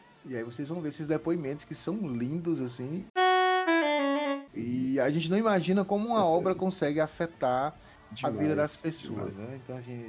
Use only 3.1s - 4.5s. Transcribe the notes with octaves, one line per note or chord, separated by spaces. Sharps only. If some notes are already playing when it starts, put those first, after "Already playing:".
F#4
E4
D4
C#4
D4
C#4